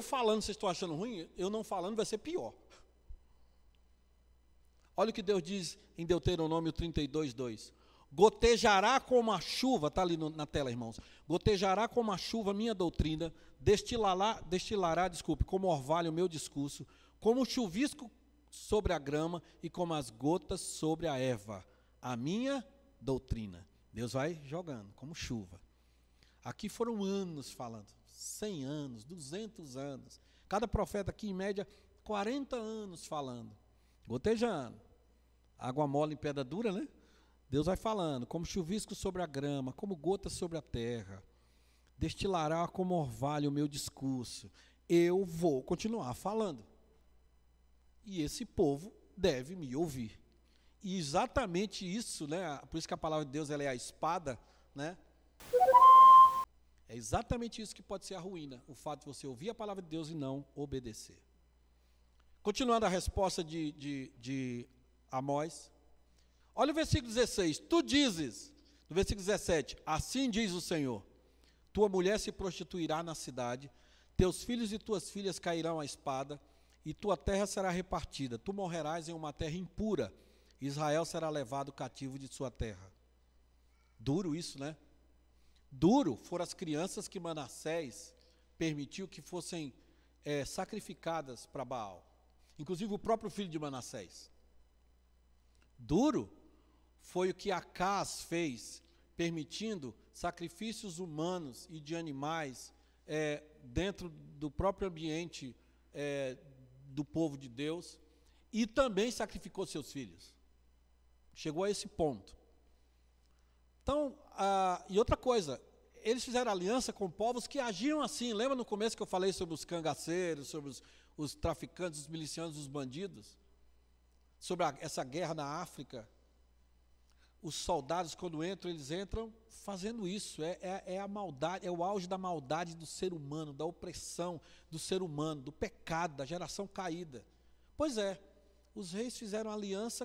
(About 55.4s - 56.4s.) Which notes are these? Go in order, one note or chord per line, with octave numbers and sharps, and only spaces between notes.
B4
F#5
C5
B5
C6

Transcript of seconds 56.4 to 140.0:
É exatamente isso que pode ser a ruína, o fato de você ouvir a palavra de Deus e não obedecer. Continuando a resposta de, de, de Amós, olha o versículo 16: Tu dizes, no versículo 17: Assim diz o Senhor: Tua mulher se prostituirá na cidade, teus filhos e tuas filhas cairão à espada, e tua terra será repartida. Tu morrerás em uma terra impura. Israel será levado cativo de sua terra. Duro isso, né? Duro foram as crianças que Manassés permitiu que fossem é, sacrificadas para Baal. Inclusive o próprio filho de Manassés. duro foi o que Acas fez, permitindo sacrifícios humanos e de animais é, dentro do próprio ambiente é, do povo de Deus, e também sacrificou seus filhos. Chegou a esse ponto. Então, ah, e outra coisa, eles fizeram aliança com povos que agiam assim. Lembra no começo que eu falei sobre os cangaceiros, sobre os, os traficantes, os milicianos, os bandidos? Sobre a, essa guerra na África? Os soldados, quando entram, eles entram fazendo isso. É, é, é a maldade, é o auge da maldade do ser humano, da opressão do ser humano, do pecado, da geração caída. Pois é, os reis fizeram aliança